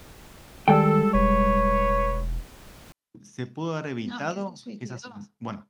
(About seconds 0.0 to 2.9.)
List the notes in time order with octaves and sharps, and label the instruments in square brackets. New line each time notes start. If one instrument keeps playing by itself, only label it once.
[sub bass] D#3 [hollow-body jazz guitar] G3 G#3 G5 [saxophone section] A4
[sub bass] E1 [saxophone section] B4 C#5